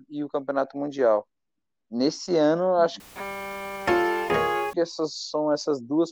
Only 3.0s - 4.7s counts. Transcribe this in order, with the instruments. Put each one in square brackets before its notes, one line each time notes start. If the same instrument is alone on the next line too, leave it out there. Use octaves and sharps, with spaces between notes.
[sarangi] G3
[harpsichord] C#4 C#5 [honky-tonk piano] F4 [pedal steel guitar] A4
[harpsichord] E2 D#3 [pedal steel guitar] G#4 [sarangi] C#5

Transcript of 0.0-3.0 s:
e o Campeonato Mundial. Nesse ano, acho